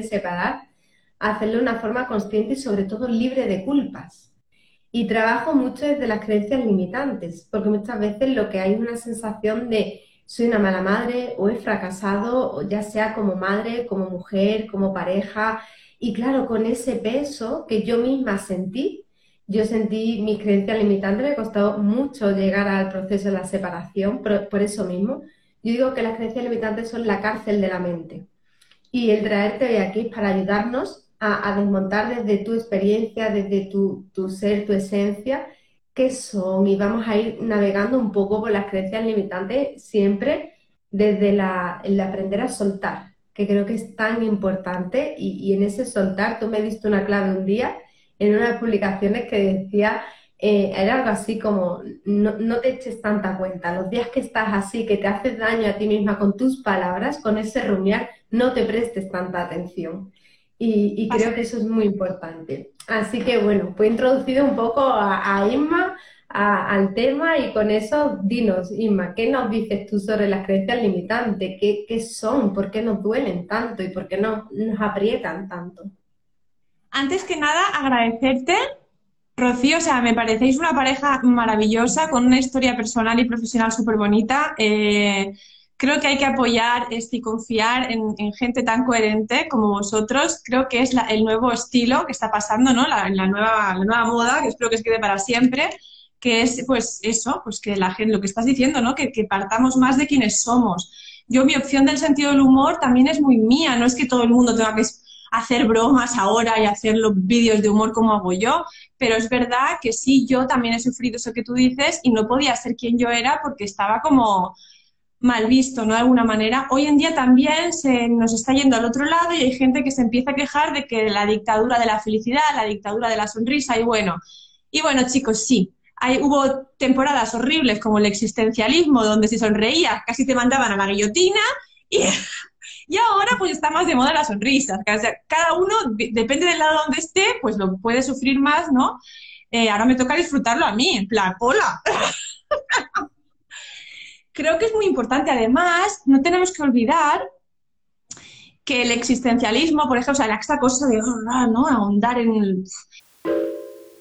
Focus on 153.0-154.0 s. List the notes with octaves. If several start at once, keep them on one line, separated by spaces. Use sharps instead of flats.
E4 F4 G#4 A#4 C5 D5